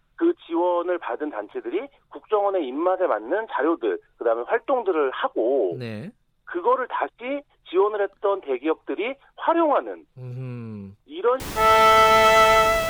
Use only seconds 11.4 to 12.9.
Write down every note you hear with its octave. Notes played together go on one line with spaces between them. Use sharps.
A4 E5